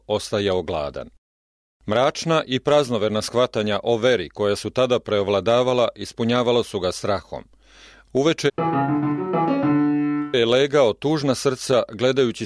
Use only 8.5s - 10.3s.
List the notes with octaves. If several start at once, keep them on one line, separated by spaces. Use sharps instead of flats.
E3
C#3
D3
D3
F#3
E3
C#4
D3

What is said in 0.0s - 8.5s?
ostajao gladan. Mračna i praznoverna shvatanja o veri koja su tada preovladavala ispunjavala su ga strahom. Uveče